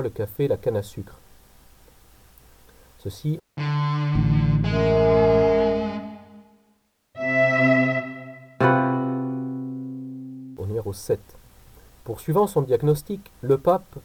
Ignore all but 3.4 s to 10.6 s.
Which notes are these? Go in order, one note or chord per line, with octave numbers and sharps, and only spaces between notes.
D3
A1
F#2 G#3
C3 E5
C3 F4 F#4 B4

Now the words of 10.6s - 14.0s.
au numéro 7. Poursuivant son diagnostic, le pape